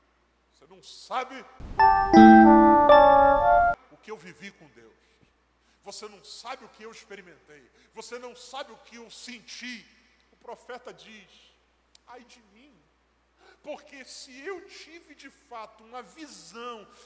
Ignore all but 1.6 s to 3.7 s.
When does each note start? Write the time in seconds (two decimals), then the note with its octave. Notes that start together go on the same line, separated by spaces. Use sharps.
1.79 G4 A5
2.13 A3 E4 G5
2.45 D4
2.89 C#4 D5 A5
3.42 F5